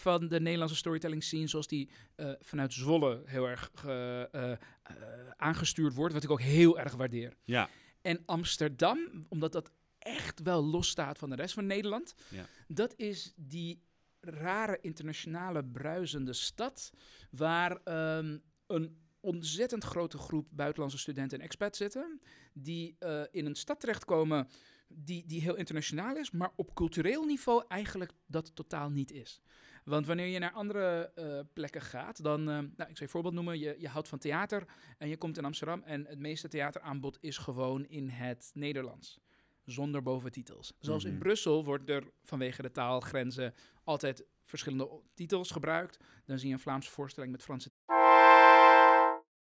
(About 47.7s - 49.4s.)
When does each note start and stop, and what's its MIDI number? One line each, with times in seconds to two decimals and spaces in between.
47.91 49.14 64
47.91 49.14 70
47.91 49.14 72
47.91 49.14 79
47.91 49.14 81
47.91 49.14 84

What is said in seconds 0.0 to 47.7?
van de Nederlandse storytelling scene zoals die vanuit Zwolle heel erg aangestuurd wordt, wat ik ook heel erg waardeer. Ja. En Amsterdam, omdat dat echt wel losstaat van de rest van Nederland. Ja. Dat is die rare internationale bruisende stad waar um, een ontzettend grote groep buitenlandse studenten en expats zitten, die uh, in een stad terechtkomen die, die heel internationaal is, maar op cultureel niveau eigenlijk dat totaal niet is. Want wanneer je naar andere uh, plekken gaat, dan, uh, nou, ik zal je een voorbeeld noemen, je, je houdt van theater en je komt in Amsterdam en het meeste theateraanbod is gewoon in het Nederlands zonder boventitels. Zoals Mhm. in Brussel wordt er vanwege de taalgrenzen altijd verschillende titels gebruikt. Dan zie je een Vlaamse voorstelling met Franse